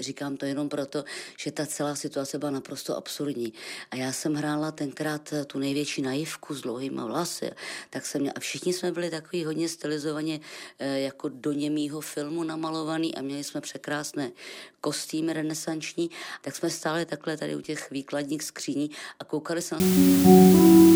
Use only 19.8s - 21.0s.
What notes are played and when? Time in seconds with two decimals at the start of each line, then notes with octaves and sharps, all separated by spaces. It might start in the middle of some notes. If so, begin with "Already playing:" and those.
Already playing: F#3
19.96 C#4
20.24 F#3
20.54 E4